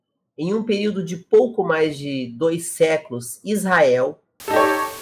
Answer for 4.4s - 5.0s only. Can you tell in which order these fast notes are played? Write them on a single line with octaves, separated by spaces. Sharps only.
A4 D#4 G4 C#5